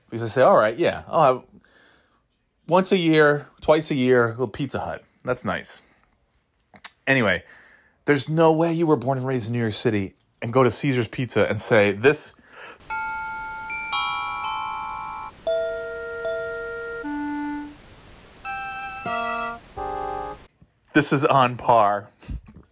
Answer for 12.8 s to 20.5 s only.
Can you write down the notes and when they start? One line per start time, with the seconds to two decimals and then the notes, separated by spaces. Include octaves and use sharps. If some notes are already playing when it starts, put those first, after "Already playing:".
12.90 A5 F6 C#7
13.70 D7
13.92 G#5 B5 C#6 E6 D7
14.44 A5 C6
15.47 A#4 E5
16.25 E5
17.04 D4
18.45 G5 E6
19.06 A#3 E5 F5
19.77 G1 D4 G4 G#4 C5